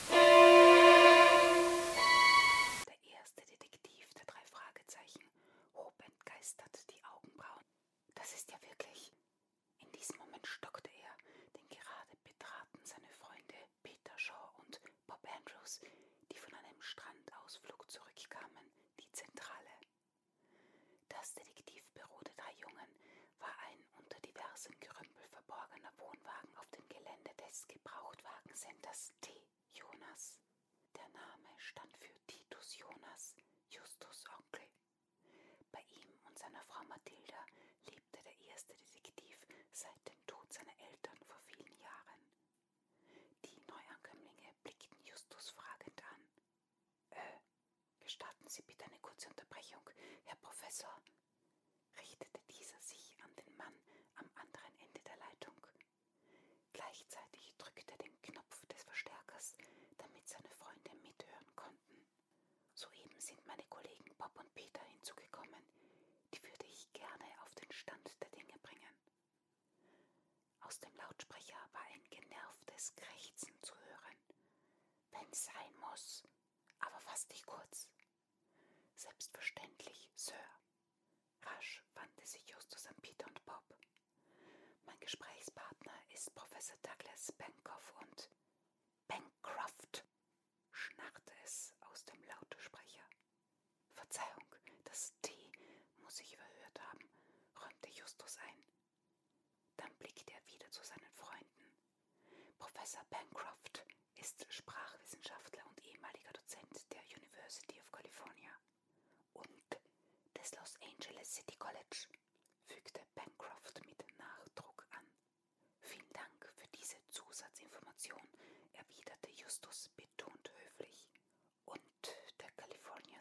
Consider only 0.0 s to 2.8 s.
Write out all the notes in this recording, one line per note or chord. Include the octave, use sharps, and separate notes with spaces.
E4 F4 C5 D5
B5 C#6 C#7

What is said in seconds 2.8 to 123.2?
der erste Detektiv der drei Fragezeichen, hob entgeistert die Augenbrauen. Das ist ja wirklich. In diesem Moment stockte er, denn gerade betraten seine Freunde Peter Shaw und Bob Andrews, die von einem Strandausflug zurückkamen, die Zentrale. Das Detektivbüro der drei Jungen war ein unter diversen Gerümpel verborgener Wohnwagen auf dem Gelände des Gebrauchtwagencenters T. Jonas. Der Name stand für Titus Jonas, Justus Onkel. Bei ihm und seiner Frau Mathilda lebte der erste Detektiv seit dem Tod seiner Eltern vor vielen Jahren. Die Neuankömmlinge blickten Justus fragend an. Äh, gestatten Sie bitte eine kurze Unterbrechung, Herr Professor, richtete dieser sich an den Mann am anderen Ende der Leitung. Gleichzeitig drückte er den Knopf des Verstärkers, damit seine Freunde mithören konnten. Soeben sind meine Kollegen Bob und Peter hinzugekommen. Die würde ich gerne auf den Stand der Dinge bringen. Aus dem Lautsprecher war ein genervtes Krächzen zu hören. Wenn's sein muss, aber fass dich kurz. Selbstverständlich, Sir. Rasch wandte sich Justus an Peter und Bob. Mein Gesprächspartner ist Professor Douglas Bancroft und Bancroft, schnarrte es aus dem Lautsprecher. Verzeihung, das T muss ich überhört haben, räumte Justus ein. Dann blickte er wieder zu seinen Freunden. Professor Bancroft ist Sprachwissenschaftler und ehemaliger Dozent der University of California und des Los Angeles City College, fügte Bancroft mit Nachdruck an. Vielen Dank für diese Zusatzinformation, erwiderte Justus betont höflich. Und der California